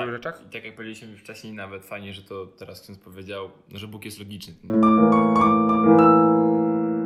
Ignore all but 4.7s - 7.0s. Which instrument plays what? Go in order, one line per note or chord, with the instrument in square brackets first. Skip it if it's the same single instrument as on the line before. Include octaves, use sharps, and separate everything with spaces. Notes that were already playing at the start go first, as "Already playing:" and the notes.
Already playing: [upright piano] A2
[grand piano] D6
[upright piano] E3 A#3
[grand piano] C#6
C#6
[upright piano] A2 [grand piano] D6
[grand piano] D6
[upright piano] E3 A#3
[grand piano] E6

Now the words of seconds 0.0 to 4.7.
tak. rzeczach. I tak jak powiedzieliśmy już wcześniej, nawet fajnie, że to teraz ksiądz powiedział, że Bóg jest logiczny tym,